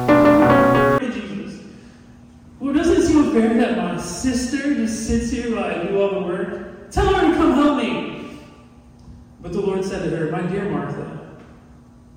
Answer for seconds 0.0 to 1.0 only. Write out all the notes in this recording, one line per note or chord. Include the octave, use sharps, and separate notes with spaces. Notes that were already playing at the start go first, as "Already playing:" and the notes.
Already playing: B2
F1 D4
F1 D4
B2 D4
C#4
B2
C#3 C#4